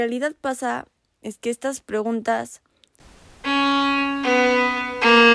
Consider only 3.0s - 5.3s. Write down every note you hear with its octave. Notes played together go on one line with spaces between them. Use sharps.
C#4
B3
A#3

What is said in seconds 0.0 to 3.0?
realidad pasa es que estas preguntas